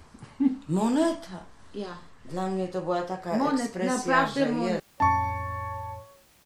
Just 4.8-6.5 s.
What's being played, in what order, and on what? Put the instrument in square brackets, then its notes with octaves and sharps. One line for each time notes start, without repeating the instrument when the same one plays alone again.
[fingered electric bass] A1 F2 C#4 [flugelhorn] C#5 [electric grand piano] A5 C#6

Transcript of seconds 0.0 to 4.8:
Moneta. Ja. Dla mnie to była taka Monet, ekspresja, że monet.